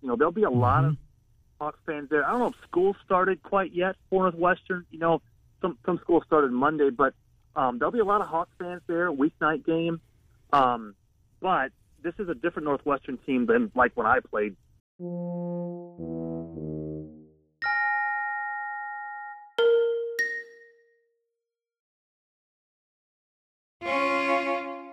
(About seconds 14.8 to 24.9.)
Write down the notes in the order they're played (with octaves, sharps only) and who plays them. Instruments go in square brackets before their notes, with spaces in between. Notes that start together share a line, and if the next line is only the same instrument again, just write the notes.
[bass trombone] F3
E2
D#2
[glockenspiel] G#5 F6 A#6
[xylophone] A#4
A#6
[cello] C#4 F4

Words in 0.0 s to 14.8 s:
You know, there'll be a lot of Hawks fans there. I don't know if school started quite yet for Northwestern. You know, some some schools started Monday, but Um, there'll be a lot of Hawks fans there, weeknight game. Um, but this is a different Northwestern team than like when I played